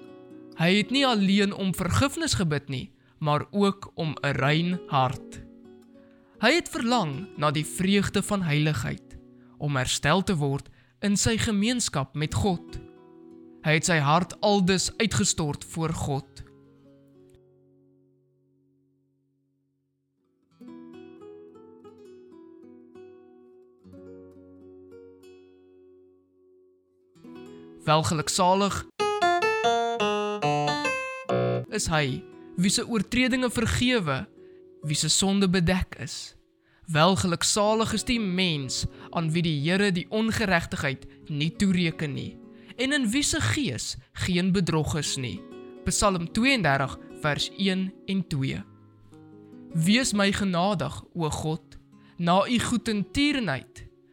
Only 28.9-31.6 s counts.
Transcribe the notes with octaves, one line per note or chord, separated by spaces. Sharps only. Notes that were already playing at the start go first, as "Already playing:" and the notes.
G#4
F4
A4
A#3
G#3
D3
D4
C5
B1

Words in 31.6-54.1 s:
is hy wie se oortredinge vergewe, wie se sonde bedek is. Welgeluksalig is die mens aan wie die Here die ongeregtigheid nie toereken nie en in wie se gees geen bedrog is nie. Psalm 32 vers 1 en 2. Wees my genadig, o God, na u goedertierenheid.